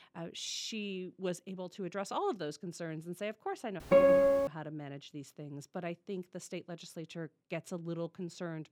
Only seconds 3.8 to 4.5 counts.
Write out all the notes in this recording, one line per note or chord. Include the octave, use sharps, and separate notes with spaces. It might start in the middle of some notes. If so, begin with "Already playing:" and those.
C#4 G#4 C#5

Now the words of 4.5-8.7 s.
how to manage these things. But I think the state legislature gets a little concerned